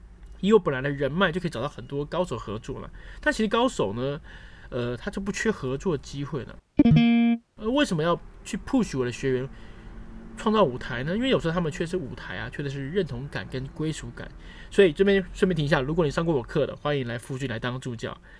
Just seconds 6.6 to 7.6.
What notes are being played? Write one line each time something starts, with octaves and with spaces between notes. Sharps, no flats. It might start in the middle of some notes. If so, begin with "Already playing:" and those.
D4
A#3
D#3
A#3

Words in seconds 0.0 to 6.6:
以我本来的人脉就可以找到很多高手合作了，但其实高手呢，呃，他就不缺合作机会了。